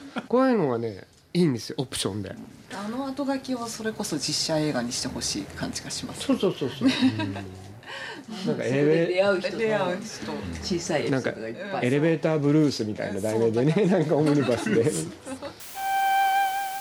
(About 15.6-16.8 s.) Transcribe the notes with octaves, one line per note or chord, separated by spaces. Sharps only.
G5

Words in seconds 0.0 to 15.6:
こういうのがねいいんですよオプションで。あの後書きをそれこそ実写映画にしてほしい感じがします。そうそうそうそう、なんかエそこでレベ出会う人出会うの人小さいエピソなんかードがいっぱい。エレベーターブルースみたいな題名でねなんかオムニバスで